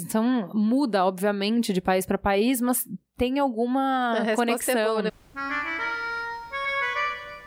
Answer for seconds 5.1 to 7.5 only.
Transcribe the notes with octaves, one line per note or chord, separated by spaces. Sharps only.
C#4
D4
E4
A#4
C#5
C#5
B4
D5